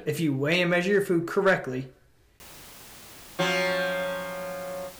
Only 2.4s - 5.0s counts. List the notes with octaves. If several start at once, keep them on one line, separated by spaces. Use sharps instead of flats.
F3 F#3 C#4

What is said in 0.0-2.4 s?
If you weigh and measure your food correctly,